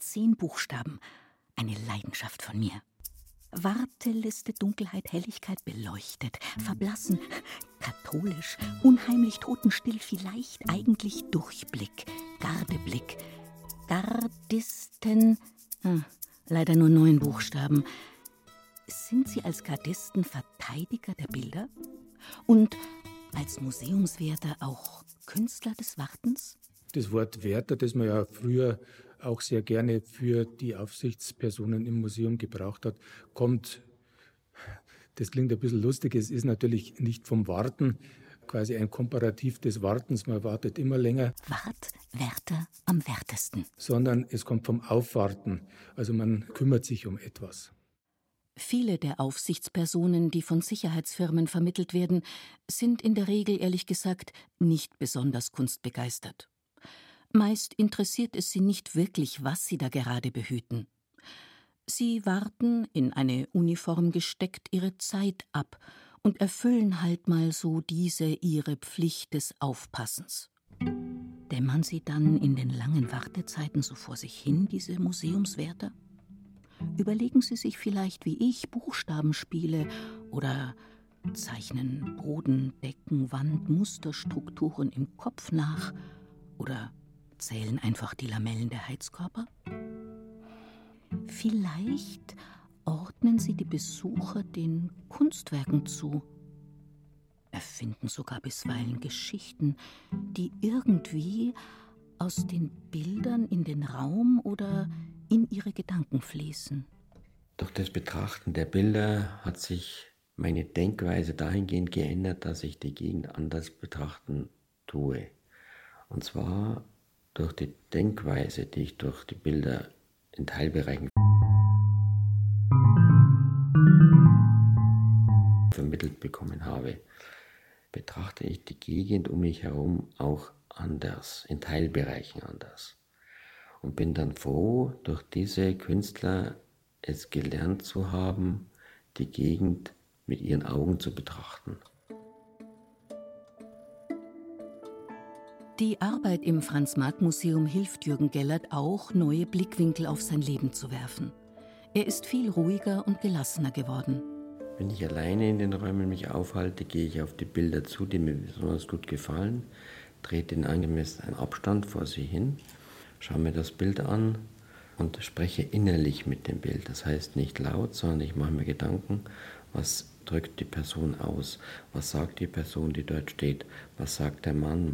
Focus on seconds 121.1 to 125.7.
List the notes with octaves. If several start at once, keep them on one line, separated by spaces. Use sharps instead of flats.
G#2
G#2
C3
A2
E3
C#3
D#3
F#3
E3
C3
A2
A2
G#2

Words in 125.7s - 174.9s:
vermittelt bekommen habe, betrachte ich die Gegend um mich herum auch anders, in Teilbereichen anders. Und bin dann froh, durch diese Künstler es gelernt zu haben, die Gegend mit ihren Augen zu betrachten. Die Arbeit im Franz-Marc-Museum hilft Jürgen Gellert auch, neue Blickwinkel auf sein Leben zu werfen. Er ist viel ruhiger und gelassener geworden. Wenn ich alleine in den Räumen mich aufhalte, gehe ich auf die Bilder zu, die mir besonders gut gefallen, trete in angemessenen Abstand vor sie hin, schaue mir das Bild an und spreche innerlich mit dem Bild. Das heißt nicht laut, sondern ich mache mir Gedanken, was drückt die Person aus, was sagt die Person, die dort steht, was sagt der Mann,